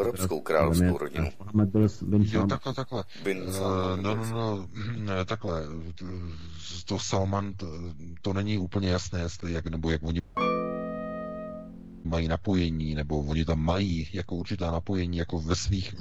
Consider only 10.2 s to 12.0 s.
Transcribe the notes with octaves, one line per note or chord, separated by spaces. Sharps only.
F3 A3 C4 B4 D#5 C#6 D6